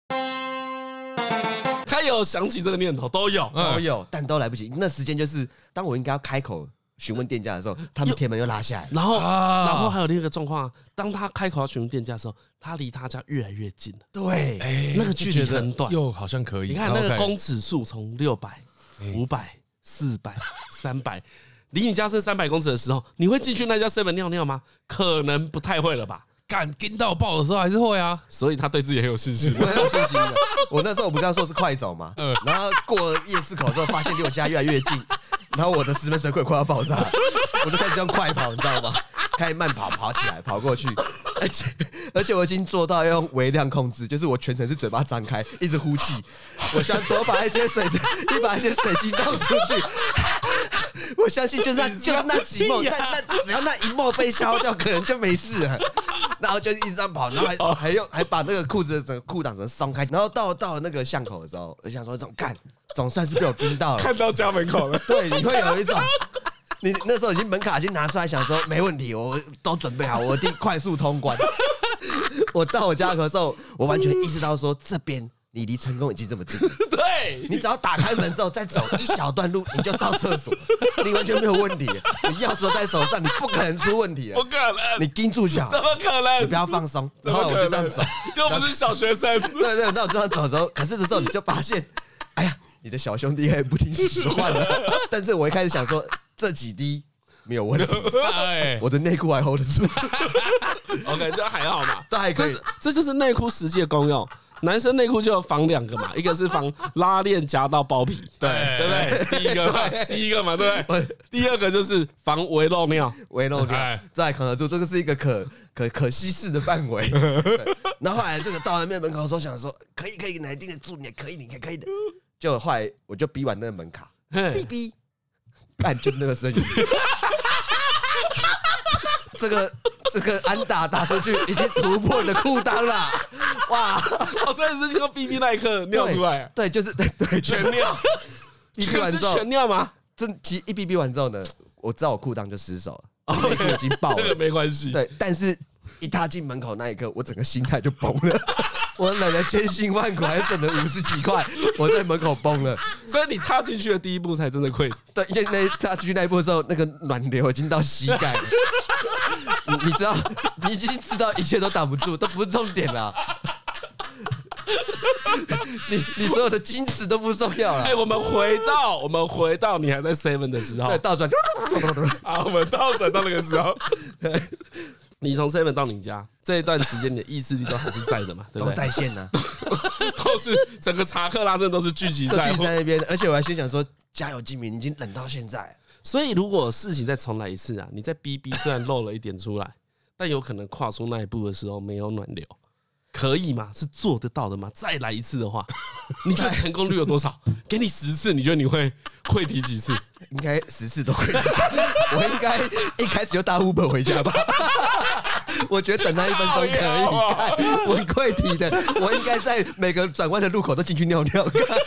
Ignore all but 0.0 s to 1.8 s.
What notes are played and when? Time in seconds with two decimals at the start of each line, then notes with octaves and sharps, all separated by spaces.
0.10 C4
1.17 A#3
1.30 A3
1.44 A3
1.65 C4